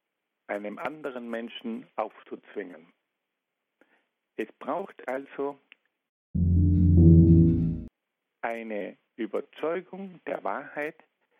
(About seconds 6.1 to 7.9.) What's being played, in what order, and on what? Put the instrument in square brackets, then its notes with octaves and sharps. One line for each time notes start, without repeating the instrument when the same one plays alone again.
[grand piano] F1
D3
F1
E2
A1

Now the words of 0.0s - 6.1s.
einem anderen Menschen aufzuzwingen. Es braucht also